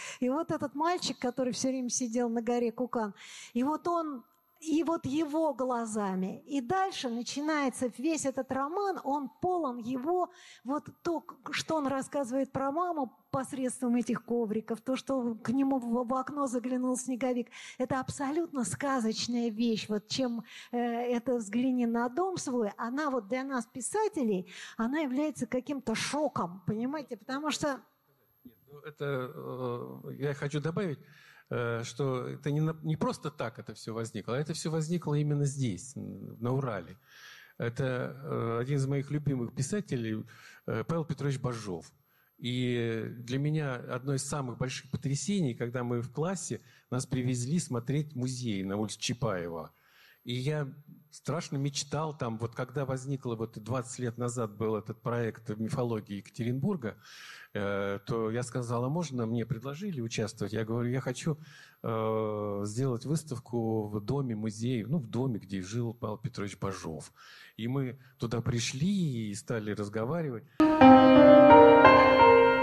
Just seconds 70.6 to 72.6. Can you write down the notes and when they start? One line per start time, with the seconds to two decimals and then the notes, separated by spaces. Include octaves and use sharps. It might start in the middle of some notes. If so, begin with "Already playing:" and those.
Already playing: D#4
70.81 C4
71.16 D4
71.50 A#4
71.85 C5
72.19 A#4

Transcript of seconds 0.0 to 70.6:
И вот этот мальчик, который все время сидел на горе Кукан, и вот он и вот его глазами. И дальше начинается весь этот роман, он полон его, вот то, что он рассказывает про маму посредством этих ковриков, то, что к нему в, окно заглянул снеговик, это абсолютно сказочная вещь. Вот чем э, это «Взгляни на дом свой», она вот для нас, писателей, она является каким-то шоком, понимаете? Потому что... Ну, это э, я хочу добавить, что это не, не просто так это все возникло, а это все возникло именно здесь, на Урале. Это э, один из моих любимых писателей э, Павел Петрович Бажов. И для меня одно из самых больших потрясений, когда мы в классе нас привезли смотреть музей на улице Чапаева. И я страшно мечтал там, вот когда возникло, вот 20 лет назад был этот проект мифологии Екатеринбурга, э, то я сказал, а можно мне предложили участвовать? Я говорю, я хочу э, сделать выставку в доме музее, ну, в доме, где жил Павел Петрович Бажов. И мы туда пришли и стали разговаривать,